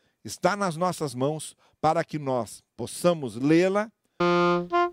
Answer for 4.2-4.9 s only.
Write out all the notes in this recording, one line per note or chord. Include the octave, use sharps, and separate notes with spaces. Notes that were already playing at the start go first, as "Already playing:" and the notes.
Already playing: F3
F4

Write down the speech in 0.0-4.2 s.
está nas nossas mãos para que nós possamos lê-la,